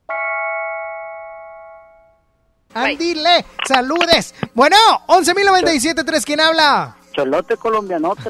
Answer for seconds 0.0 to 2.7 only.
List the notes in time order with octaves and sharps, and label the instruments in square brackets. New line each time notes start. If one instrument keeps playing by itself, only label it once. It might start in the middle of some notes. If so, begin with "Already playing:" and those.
[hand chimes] E5 G#5 C#6 F6 B6 C#7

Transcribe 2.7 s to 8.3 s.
Ándile, saludes. Bueno, 11.097.3, ¿quién habla? Cholote colombianote,